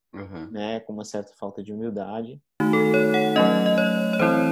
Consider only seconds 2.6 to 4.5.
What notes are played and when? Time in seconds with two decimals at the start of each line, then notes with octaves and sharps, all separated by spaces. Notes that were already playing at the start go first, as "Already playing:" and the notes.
Already playing: D#3 A3 D#4 F#4
2.73 A4
2.94 C#5
3.14 F#5
3.36 F#3 A3 C#4 D#5
3.66 D#5
3.78 C#5
4.13 C#5
4.19 E3 C4 E4 C5